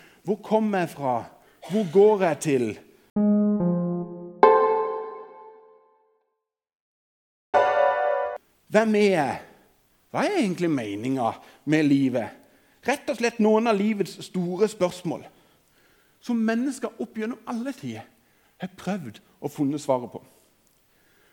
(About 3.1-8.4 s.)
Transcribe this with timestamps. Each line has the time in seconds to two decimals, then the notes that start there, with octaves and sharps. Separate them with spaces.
3.16 G#3
3.60 F3
4.43 A4 C5
7.54 B4 C#5 D5 F5 F#5 A5